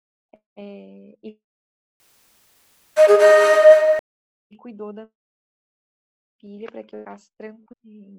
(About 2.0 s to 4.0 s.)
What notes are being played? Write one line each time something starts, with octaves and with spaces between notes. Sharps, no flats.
D#5
G#4
D#5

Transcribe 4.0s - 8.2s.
cuidou da filha para que eu ficasse tranquila.